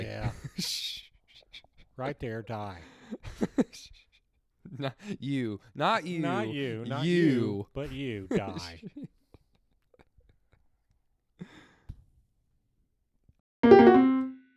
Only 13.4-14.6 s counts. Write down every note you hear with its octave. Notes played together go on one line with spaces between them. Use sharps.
A#3
G4
A#3
F#4
C4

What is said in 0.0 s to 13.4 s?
yeah, right there, die. not you, not you, Not you, not you. you, but you die.